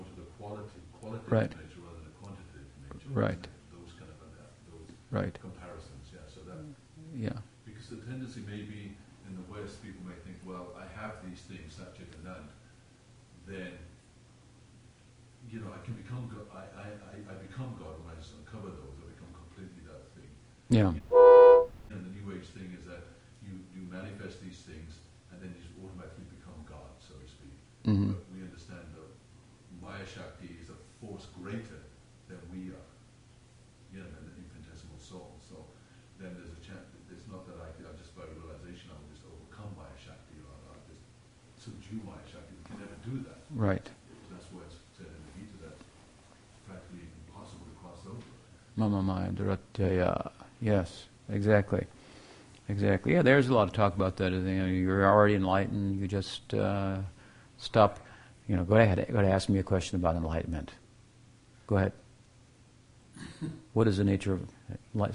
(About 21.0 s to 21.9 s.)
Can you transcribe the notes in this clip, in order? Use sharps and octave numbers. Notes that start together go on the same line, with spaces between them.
E4 G4 A#4 B4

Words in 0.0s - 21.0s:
to the quality, qualitative Right. nature rather than the quantitative nature. Right. Those kind of, uh, those Right. comparisons, yeah, so that, Yeah. because the tendency may be in the West, people may think, well, I have these things, such and that, then, you know, I can become God, I, I, I, I become God when I just uncover those, I become completely that thing. Yeah. You